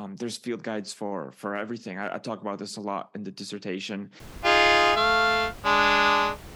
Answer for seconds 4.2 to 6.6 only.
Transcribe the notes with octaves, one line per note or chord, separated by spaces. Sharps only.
D#4 F4 G#4
A3 F5
G#3 D4